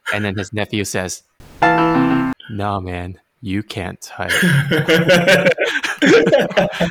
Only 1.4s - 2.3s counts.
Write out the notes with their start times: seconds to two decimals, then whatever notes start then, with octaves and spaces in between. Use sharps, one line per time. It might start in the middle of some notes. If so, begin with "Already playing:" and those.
1.62 E3 F5 A5
1.78 E3
1.95 C3
2.10 C3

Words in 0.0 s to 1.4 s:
and then his nephew says